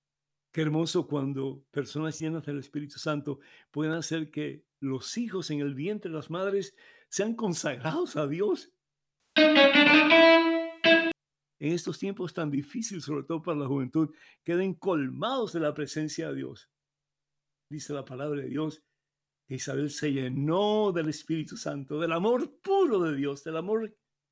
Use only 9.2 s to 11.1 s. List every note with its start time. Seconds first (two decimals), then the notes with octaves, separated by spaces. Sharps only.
9.38 D#4
9.57 C#4
9.75 D4
9.87 D4
9.93 D#4
10.11 E4
10.85 E4